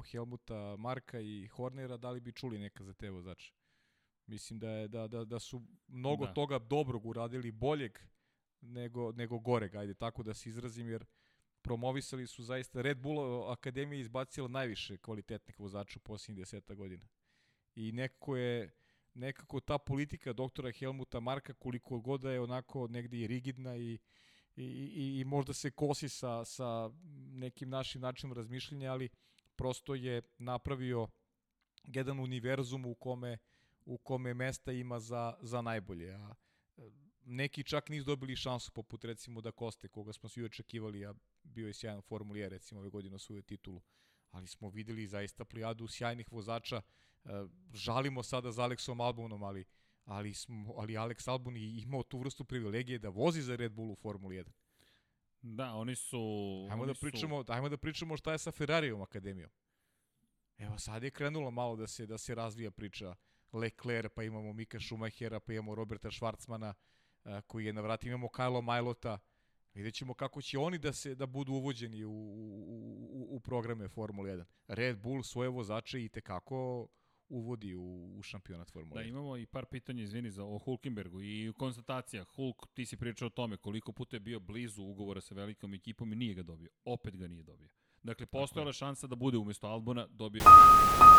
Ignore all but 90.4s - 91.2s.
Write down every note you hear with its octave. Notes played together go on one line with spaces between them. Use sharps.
D#6
D#6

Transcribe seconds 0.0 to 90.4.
Helmuta, Marka i Hornera, da li bi čuli neka za te vozače? Mislim da, je, da, da, da su mnogo Da. toga dobrog uradili, boljeg nego, nego goreg, ajde tako da se izrazim, jer promovisali su zaista, Red Bull Akademija izbacila najviše kvalitetnih vozača u posljednjih deseta godina. I nekako je, nekako ta politika doktora Helmuta Marka, koliko god da je onako negdje i rigidna i, i, i, i možda se kosi sa, sa nekim našim načinom razmišljanja, ali prosto je napravio jedan univerzum u kome u kome mesta ima za, za najbolje. A neki čak nisu dobili šansu, poput recimo da Koste, koga smo svi očekivali, a bio je sjajan Formuli E, recimo ove godine osvojio titulu. Ali smo videli zaista plijadu sjajnih vozača. E, žalimo sada za Aleksom Albonom, ali ali smo ali Alex Albon je imao tu vrstu privilegije da vozi za Red Bull u Formuli 1. Da, oni su... Ajmo oni da pričamo, ajmo da pričamo šta je sa Ferrarijom akademijom. Evo sad je krenulo malo da se da se razvija priča Leclerc, pa imamo Mika Schumachera, pa imamo Roberta Schwarzmana koji je na vrati, imamo Kajlo Majlota. Vidjet ćemo kako će oni da se da budu uvođeni u, u, u, u programe Formule 1. Red Bull svoje vozače i tekako uvodi u, u šampionat Formule Da, 1. imamo i par pitanja, izvini, za, o Hulkenbergu i konstatacija. Hulk, ti si pričao o tome koliko puta je bio blizu ugovora sa velikom ekipom i nije ga dobio. Opet ga nije dobio. Dakle, postojala šansa da bude umesto Albona, dobio